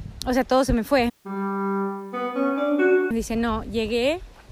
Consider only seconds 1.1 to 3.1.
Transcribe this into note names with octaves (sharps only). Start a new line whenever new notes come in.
G3
B3
C#4
D4
F#4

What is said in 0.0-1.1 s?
O sea, todo se me fue.